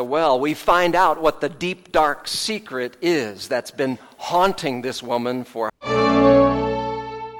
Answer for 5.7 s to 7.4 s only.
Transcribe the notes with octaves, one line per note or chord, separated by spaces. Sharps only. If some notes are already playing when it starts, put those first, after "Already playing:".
B1 B2 A3 C#4 D5
C#5
A4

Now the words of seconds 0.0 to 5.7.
the well, we find out what the deep, dark secret is that's been haunting this woman for